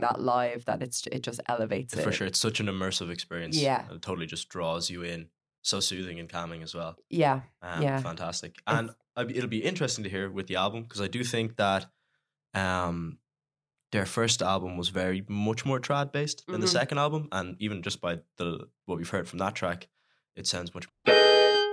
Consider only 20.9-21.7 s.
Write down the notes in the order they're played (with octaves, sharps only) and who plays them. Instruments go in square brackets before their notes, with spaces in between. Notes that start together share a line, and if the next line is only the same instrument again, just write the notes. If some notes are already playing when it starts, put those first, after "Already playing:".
[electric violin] G#4 G6 [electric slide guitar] A4 B4 D#5